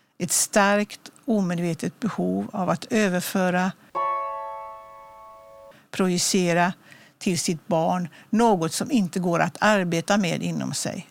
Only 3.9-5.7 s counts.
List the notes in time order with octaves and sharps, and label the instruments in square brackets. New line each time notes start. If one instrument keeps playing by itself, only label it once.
[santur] C#5 E5 A5 B5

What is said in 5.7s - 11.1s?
projicera till sitt barn något som inte går att arbeta med inom sig.